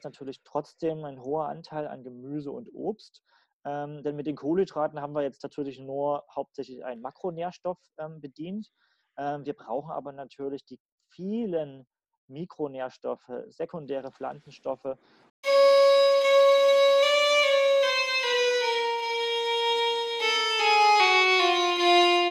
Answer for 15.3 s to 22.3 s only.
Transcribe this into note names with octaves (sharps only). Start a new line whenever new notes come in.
C#5
C#5
D5
C#5
C5
B4
A#4
A#4
A4
G#4
F#4
F4
F4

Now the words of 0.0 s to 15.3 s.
natürlich trotzdem ein hoher Anteil an Gemüse und Obst. Ähm, denn mit den Kohlenhydraten haben wir jetzt natürlich nur hauptsächlich einen Makronährstoff ähm, bedient. Ähm, wir brauchen aber natürlich die vielen Mikronährstoffe, sekundäre Pflanzenstoffe,